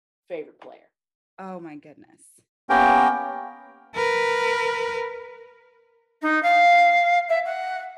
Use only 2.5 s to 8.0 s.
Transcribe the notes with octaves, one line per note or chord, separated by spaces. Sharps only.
A#3 B3 C#4 G4 A#4 G5
A#4 B4
D#4
F5
E5
F#5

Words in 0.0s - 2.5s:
favorite player. Oh my goodness.